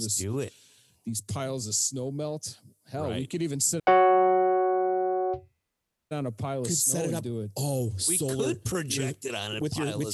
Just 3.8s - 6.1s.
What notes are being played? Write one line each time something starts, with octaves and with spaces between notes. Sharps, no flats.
F#4 C#5 F#5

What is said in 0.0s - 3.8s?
this do it. these piles of snow melt. Hell, we could even sit